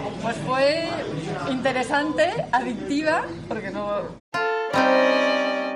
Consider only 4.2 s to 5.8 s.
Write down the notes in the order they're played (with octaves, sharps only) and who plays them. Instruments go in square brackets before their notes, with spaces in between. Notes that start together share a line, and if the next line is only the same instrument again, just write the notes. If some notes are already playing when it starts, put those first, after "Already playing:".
[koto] F4 [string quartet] A4
[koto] G3 C4 D#4 [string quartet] C#4 D5 D#5